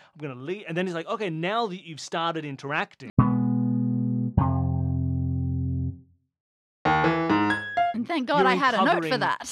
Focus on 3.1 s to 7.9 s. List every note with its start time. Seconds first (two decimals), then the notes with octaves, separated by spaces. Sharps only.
3.18 B2 G#3 B3
4.37 F2 C3
6.85 D#2
7.04 E3
7.30 G#2
7.50 G#6
7.77 F5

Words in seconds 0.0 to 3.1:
I'm going to leave. And then he's like, okay, now that you've started interacting.